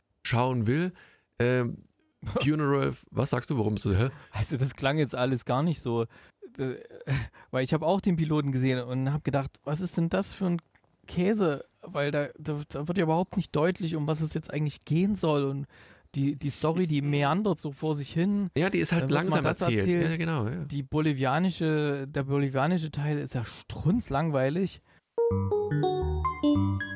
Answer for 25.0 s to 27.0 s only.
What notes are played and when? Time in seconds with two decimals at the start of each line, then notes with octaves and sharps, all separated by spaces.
25.18 A#4
25.31 G2
25.51 G#4
25.71 D3
25.83 F#4
26.02 D#2
26.25 C6
26.43 D4
26.55 G2
26.80 G#6